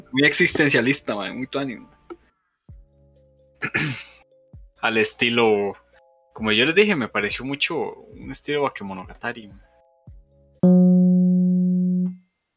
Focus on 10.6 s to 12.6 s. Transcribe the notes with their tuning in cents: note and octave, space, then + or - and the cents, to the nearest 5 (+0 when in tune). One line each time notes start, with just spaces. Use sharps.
F#3 -35